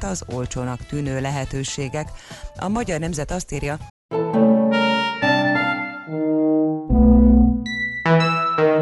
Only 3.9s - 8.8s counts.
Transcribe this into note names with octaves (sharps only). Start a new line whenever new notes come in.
E3 A4 A5
C#3 G3 A3
A#4
C3 G3 D4 A5
F5 A5
D#3
B1 A3 B3
B6
E3
E6
D#3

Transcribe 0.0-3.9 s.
az olcsónak tűnő lehetőségek. A Magyar Nemzet azt írja,